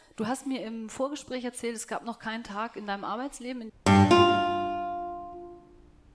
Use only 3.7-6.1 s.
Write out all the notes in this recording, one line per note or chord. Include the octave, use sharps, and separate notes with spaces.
G2
F4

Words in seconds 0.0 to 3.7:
Du hast mir im Vorgespräch erzählt, es gab noch keinen Tag in deinem Arbeitsleben, in